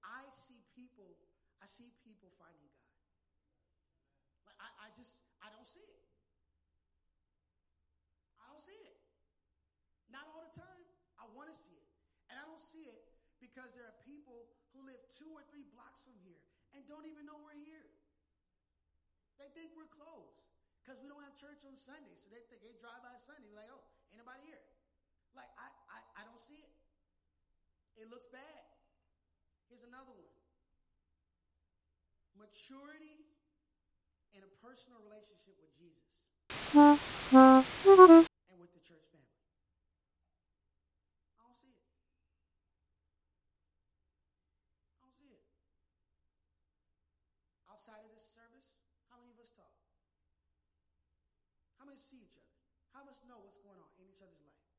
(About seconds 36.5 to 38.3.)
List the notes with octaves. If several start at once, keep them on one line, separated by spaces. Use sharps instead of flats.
D4
C4
G4
F#4
E4